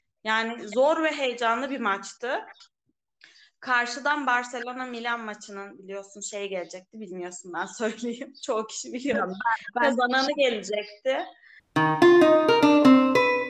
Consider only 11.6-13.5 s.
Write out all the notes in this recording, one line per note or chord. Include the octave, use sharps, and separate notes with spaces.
D#3
F4
D#4
A#4
D4
C4
B4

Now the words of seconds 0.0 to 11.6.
Yani zor ve heyecanlı bir maçtı. Karşıdan Barcelona Milan maçının biliyorsun şey gelecekti bilmiyorsun ben söyleyeyim. Çoğu kişi biliyor. Kazananı gelecekti.